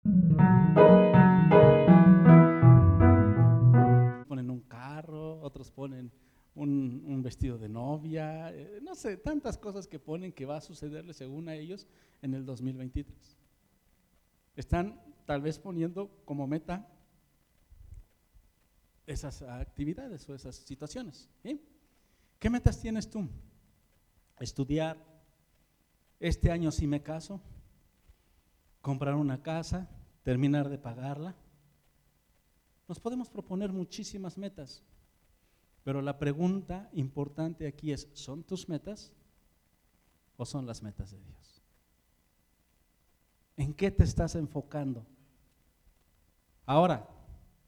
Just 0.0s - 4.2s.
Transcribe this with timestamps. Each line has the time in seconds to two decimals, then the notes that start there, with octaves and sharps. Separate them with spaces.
0.05 G#3
0.13 F#3
0.23 E3
0.30 D#3
0.39 C#3 F#3
0.50 B2
0.56 C#3
0.63 D#3
0.76 A#3 D#4 G#4 B4
0.89 F#3
1.14 C#3 F#3
1.38 D#3
1.51 A#3 D#4 G#4 B4
1.63 C#3
1.87 E3 F#3
2.06 F#3
2.25 E3 B3 E4
2.62 B2 E3
2.75 E2
2.81 F#2
2.94 E2
2.99 F#2 B3 E4
3.18 G#2
3.36 A#2 E3
3.61 B2
3.74 B3 F#4
3.87 B2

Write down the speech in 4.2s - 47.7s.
ponen un carro, otros ponen un, vestido de novia, eh, no sé, tantas cosas que ponen que va a sucederle según a ellos en el 2023. Están tal vez poniendo como meta esas actividades o esas situaciones. ¿Qué metas tienes tú? Estudiar, este año si me caso, comprar una casa, terminar de pagarla, nos podemos proponer muchísimas metas, pero la pregunta importante aquí es, ¿son tus metas o son las metas de Dios? ¿En qué te estás enfocando? Ahora,